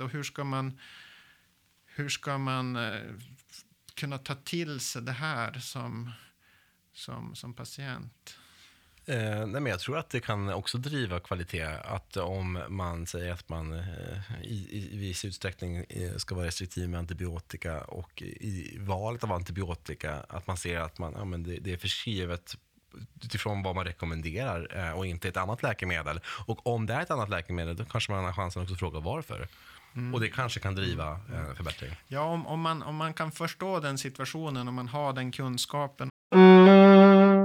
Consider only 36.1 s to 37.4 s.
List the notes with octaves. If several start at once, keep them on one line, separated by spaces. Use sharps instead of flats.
F#3
G3